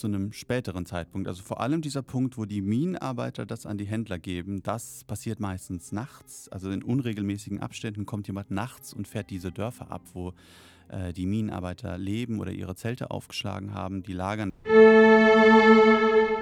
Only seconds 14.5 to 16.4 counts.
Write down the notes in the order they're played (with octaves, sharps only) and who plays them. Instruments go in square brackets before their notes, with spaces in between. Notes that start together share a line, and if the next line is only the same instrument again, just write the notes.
[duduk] A3 [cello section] A4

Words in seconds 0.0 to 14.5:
zu einem späteren Zeitpunkt. Also vor allem dieser Punkt, wo die Minenarbeiter das an die Händler geben, das passiert meistens nachts. Also in unregelmäßigen Abständen kommt jemand nachts und fährt diese Dörfer ab, wo äh, die Minenarbeiter leben oder ihre Zelte aufgeschlagen haben. Die lagern